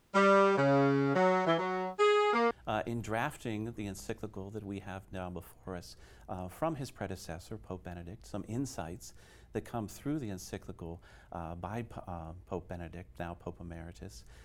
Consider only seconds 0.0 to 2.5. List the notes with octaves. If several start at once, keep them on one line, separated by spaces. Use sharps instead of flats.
G3
C#3
F#3
E3
F#3
G#4
A#3